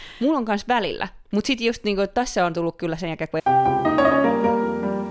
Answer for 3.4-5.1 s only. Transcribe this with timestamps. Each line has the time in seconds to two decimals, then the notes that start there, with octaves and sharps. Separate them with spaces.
3.46 C3 G4 G5
3.65 C#2 G4 G5
3.85 A#3 D#4 D#5
3.98 C#4 C#5
4.04 C#2 D#5
4.11 C#4 C#5
4.24 G3 A#3 A#4
4.43 G3 A#3 A#4
4.63 F2
4.83 G3